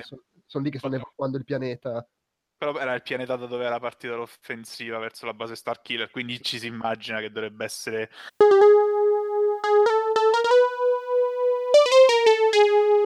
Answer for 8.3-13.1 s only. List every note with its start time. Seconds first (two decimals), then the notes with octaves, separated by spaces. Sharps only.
8.41 G#4
8.51 G4
8.61 G#4
9.64 G#4
9.86 A#4
9.90 A4
10.16 A4
10.34 A#4
10.44 A#4
10.51 B4
11.74 D5
11.86 B4
11.92 C5
12.09 A#4
12.26 A4
12.53 G#4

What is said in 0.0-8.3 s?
sono lì che stanno evacuando il pianeta. Però era il pianeta da dove era partita l'offensiva verso la base Starkiller, quindi ci si immagina che dovrebbe essere